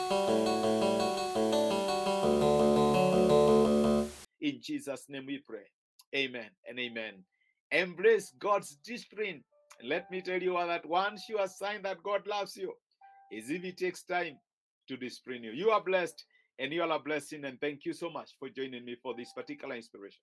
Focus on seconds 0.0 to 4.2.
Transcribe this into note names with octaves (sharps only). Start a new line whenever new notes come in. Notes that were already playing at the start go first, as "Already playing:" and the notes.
Already playing: F#4
G3
A2
F#4
A2
G3
F#4
F#4
A2
D4
G3
F#4
G3
D2
D3
D2
D3
F#3
D2
D3
D2
D2
D2